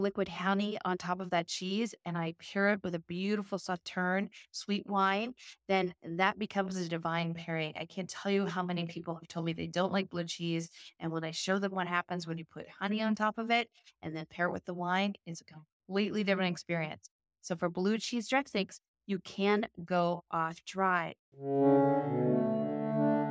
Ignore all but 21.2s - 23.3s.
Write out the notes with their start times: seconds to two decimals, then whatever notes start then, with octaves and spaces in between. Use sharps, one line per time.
21.34 C#3
21.57 D3 C#4
21.80 D3
22.03 B2
22.27 A3
22.49 D3
22.71 A3
22.95 D3 D4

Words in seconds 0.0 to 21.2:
liquid honey on top of that cheese and I pair it with a beautiful Sauterne sweet wine, then that becomes a divine pairing. I can't tell you how many people have told me they don't like blue cheese. And when I show them what happens when you put honey on top of it and then pair it with the wine, it's a completely different experience. So for blue cheese dressings, You can go off dry.